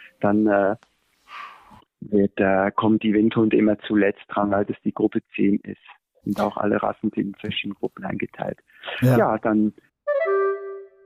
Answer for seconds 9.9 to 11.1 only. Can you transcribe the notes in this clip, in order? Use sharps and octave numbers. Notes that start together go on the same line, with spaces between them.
D5
C#5
E5
G4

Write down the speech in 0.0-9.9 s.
dann äh, wird, äh, kommen die Windhunde immer zuletzt dran, weil das die Gruppe 10 ist. Und auch alle Rassen sind in verschiedene Gruppen eingeteilt. Ja, ja dann